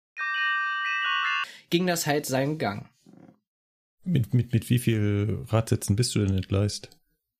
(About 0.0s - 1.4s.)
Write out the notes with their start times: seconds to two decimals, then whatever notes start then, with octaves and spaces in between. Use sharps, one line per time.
0.17 D6 G6 A#6 D#7
0.34 A#6 D#7 F#7
0.85 B6 D#7 E7
1.02 C#6 F#6 F7 F#7
1.23 E6 F#6 A6 C7 E7 F7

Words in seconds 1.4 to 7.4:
ging das halt seinen Gang. Mit, mit, mit wie viel Radsätzen bist du denn entgleist?